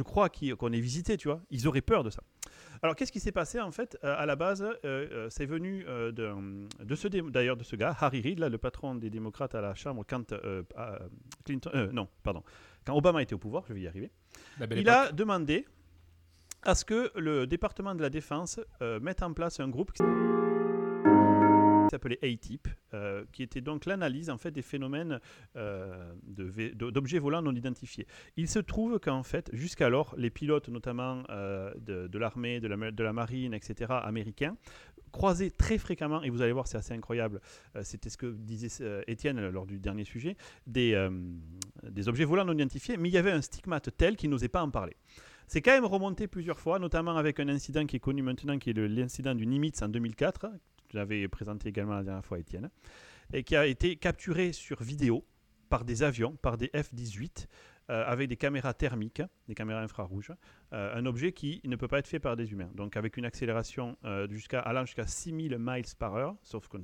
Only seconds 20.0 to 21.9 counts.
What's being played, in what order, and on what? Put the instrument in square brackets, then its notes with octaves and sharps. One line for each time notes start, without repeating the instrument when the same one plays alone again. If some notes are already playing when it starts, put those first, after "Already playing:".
Already playing: [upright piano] F3 A#3 F4 G#4 [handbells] G4
[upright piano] G#2 G3 C4 [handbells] D#4
[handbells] D#4